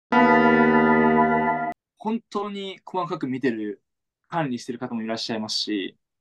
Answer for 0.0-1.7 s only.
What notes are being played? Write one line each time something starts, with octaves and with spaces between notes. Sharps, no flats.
D#2 B3 F5 A5 B5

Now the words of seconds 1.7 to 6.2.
本当に細かく見てる、管理してる方もいらっしゃいますし、